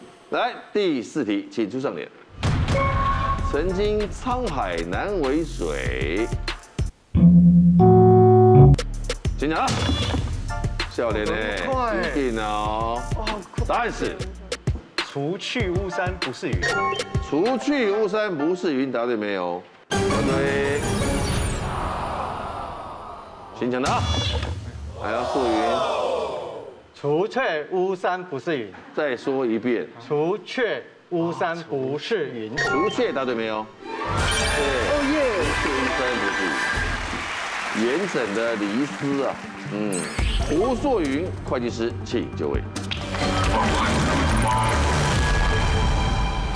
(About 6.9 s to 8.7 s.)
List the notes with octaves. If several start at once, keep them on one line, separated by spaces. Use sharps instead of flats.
D#2 E3 F3
A2 F#4
B1 C#3